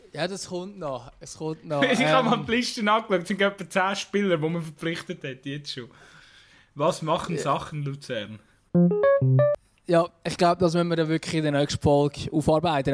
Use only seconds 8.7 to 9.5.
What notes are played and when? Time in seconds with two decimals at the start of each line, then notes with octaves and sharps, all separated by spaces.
8.75 F3
8.91 G#4
9.03 C#5
9.22 C3
9.39 D5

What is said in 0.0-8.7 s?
Ja, das kommt noch. Es kommt noch. ich ähm, habe mal die Liste angeschaut, es sind etwa 10 Spieler, die man verpflichtet hat, jetzt schon. Was machen Sachen Luzern?